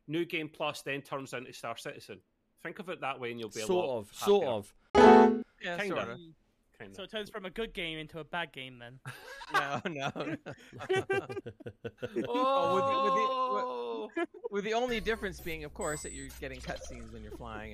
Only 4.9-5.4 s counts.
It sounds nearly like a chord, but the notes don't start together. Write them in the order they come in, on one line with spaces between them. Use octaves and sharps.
G#4 B3 A4 A3 F#4